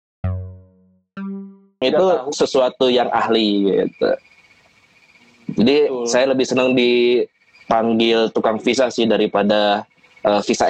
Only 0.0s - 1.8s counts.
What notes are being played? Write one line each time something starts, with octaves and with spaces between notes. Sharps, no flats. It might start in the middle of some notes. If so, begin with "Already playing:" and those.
F#2
G3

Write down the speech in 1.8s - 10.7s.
itu sesuatu yang ahli gitu jadi Betul. saya lebih senang dipanggil tukang visa sih daripada eh, visa